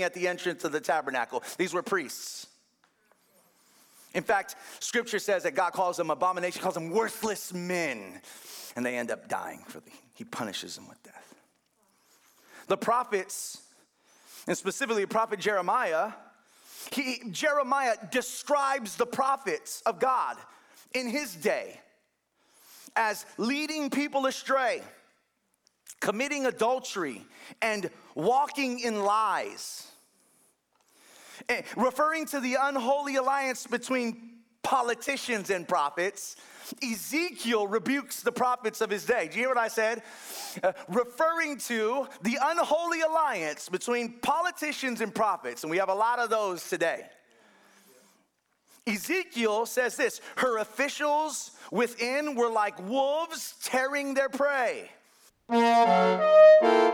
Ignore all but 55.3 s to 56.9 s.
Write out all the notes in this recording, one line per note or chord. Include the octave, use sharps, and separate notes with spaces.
A#3
F#3 A4 F5
D#5
A#3 E4 F4 A4 F5 G5